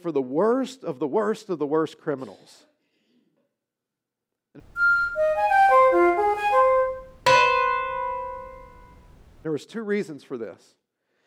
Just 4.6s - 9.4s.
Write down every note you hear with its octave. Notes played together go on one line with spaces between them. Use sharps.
F6
D#5
G#5
G5
C5
F4
G#4
G#5
C5
B4 C5